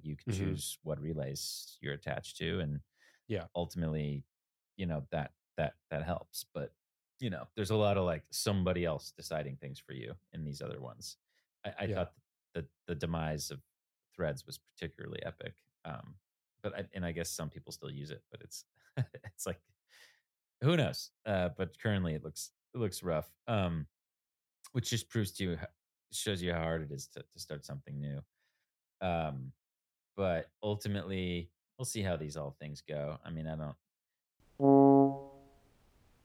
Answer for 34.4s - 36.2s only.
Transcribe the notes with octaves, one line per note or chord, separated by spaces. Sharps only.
C#3